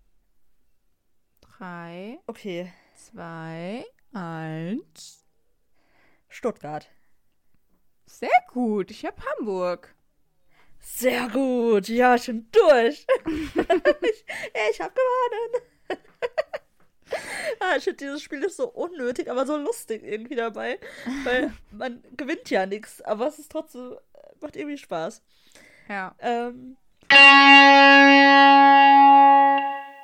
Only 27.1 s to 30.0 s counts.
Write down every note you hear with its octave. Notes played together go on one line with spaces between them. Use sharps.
C#4 C#5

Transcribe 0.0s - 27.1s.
Drei, Okay. zwei, eins. Stuttgart. Sehr gut. Ich habe Hamburg. Sehr gut. Ja, schon durch. ich ich habe gewonnen. ah, ich finde, dieses Spiel ist so unnötig, aber so lustig irgendwie dabei. Weil man gewinnt ja nichts, aber es ist trotzdem, macht irgendwie Spaß. Ja. Ähm,